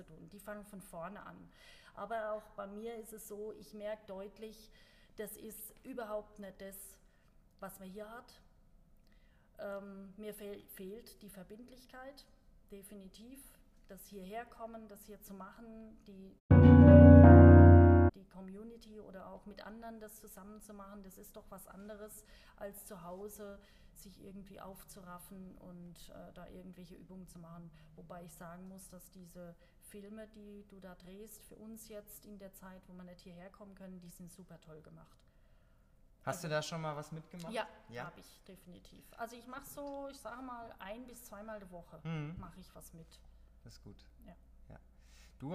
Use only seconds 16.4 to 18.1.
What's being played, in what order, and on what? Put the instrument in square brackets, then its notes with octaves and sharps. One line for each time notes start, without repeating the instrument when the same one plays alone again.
[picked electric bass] F2 D3 F3 A#3 [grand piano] B3 C#4
[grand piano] D4
B3 C#4
D#4 F4